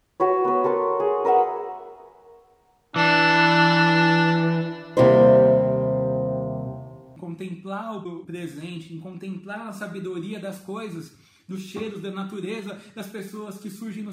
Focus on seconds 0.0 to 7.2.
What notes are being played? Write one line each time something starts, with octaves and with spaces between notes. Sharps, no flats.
F#4 B4 C#5
B3 B4
A4 A#4 C6 D6
G#4
A#4 B4 E5 F#5
E3 D4
D#2 C3 G3 C4 E4 C5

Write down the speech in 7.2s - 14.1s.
contemplar o presente, em contemplar a sabedoria das coisas dos cheiros da natureza, das pessoas que surgem no